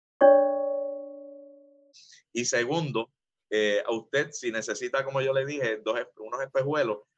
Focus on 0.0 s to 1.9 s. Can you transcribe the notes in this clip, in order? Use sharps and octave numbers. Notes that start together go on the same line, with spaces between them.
D4 C#5 D5 C#6